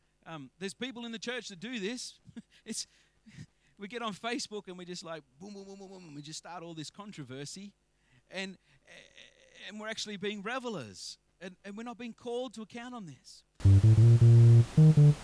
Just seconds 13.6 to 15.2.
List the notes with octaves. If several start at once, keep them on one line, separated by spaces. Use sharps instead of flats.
G2
A2
A2
A#2
A#2
D#3
D3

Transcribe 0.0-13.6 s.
Um, there's people in the church that do this. it's we get on Facebook and we just like boom, boom, boom, boom, boom, and we just start all this controversy, and and we're actually being revelers, and, and we're not being called to account on this.